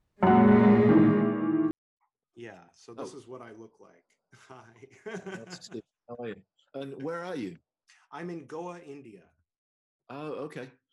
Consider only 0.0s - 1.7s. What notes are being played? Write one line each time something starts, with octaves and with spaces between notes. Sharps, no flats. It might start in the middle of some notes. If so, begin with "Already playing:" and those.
F#2 A#2 G#3 F#4
D#3 E3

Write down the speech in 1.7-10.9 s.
Yeah. So this Oh. is what I look like. Hi. Nice to see you. How are you? And where are you? I'm in Goa, India. Oh, okay.